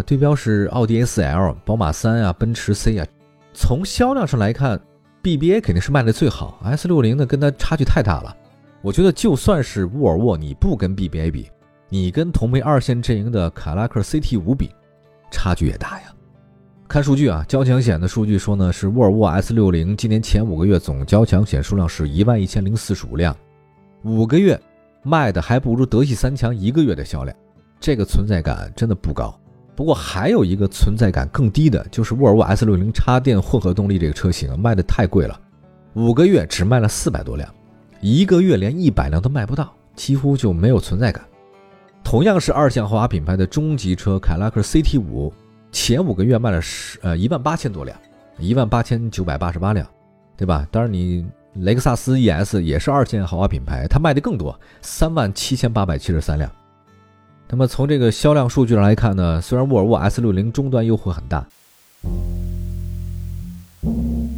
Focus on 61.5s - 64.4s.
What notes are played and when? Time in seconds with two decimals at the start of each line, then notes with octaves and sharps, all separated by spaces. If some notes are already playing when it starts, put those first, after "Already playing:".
62.04 F1 F2
63.83 C2 E3 A3 A#3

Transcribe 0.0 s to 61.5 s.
对标是奥迪 A4L、宝马三啊、奔驰 C 啊。从销量上来看，BBA 肯定是卖的最好，S 六零呢跟它差距太大了。我觉得就算是沃尔沃，你不跟 BBA 比。你跟同为二线阵营的凯拉克 CT 五比，差距也大呀。看数据啊，交强险的数据说呢，是沃尔沃 S 六零今年前五个月总交强险数量是一万一千零四十五辆，五个月卖的还不如德系三强一个月的销量，这个存在感真的不高。不过还有一个存在感更低的，就是沃尔沃 S 六零插电混合动力这个车型卖的太贵了，五个月只卖了四百多辆，一个月连一百辆都卖不到，几乎就没有存在感。同样是二线豪华品牌的中级车凯拉克 CT 五，前五个月卖了十呃一万八千多辆，一万八千九百八十八辆，对吧？当然你雷克萨斯 ES 也是二线豪华品牌，它卖的更多，三万七千八百七十三辆。那么从这个销量数据上来看呢，虽然沃尔沃 S 六零终端优惠很大，